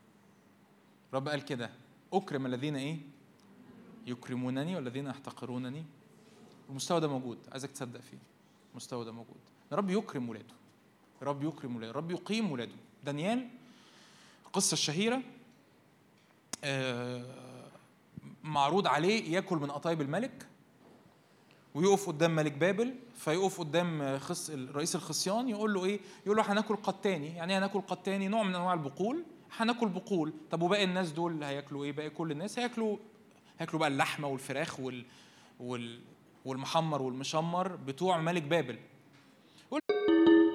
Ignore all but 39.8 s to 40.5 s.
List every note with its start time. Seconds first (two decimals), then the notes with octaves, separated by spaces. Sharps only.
39.89 G#4
40.08 E4
40.27 E4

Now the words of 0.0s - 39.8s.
رب قال كده أكرم الذين إيه؟ يكرمونني والذين يحتقرونني. المستوى ده موجود عايزك تصدق فيه. المستوى ده موجود. الرب يكرم ولاده. الرب يكرم ولاده. الرب يقيم ولاده. دانيال القصة الشهيرة آه، معروض عليه ياكل من قطايب الملك ويقف قدام ملك بابل فيقف قدام خص رئيس الخصيان يقول له إيه؟ يقول له هناكل قطاني، يعني إيه هناكل قطاني؟ نوع من أنواع البقول، هناكل بقول، طب وباقي الناس دول هياكلوا إيه؟ باقي كل الناس هياكلوا هياكلوا بقى اللحمة والفراخ وال وال والمحمر والمشمر بتوع ملك بابل. يقول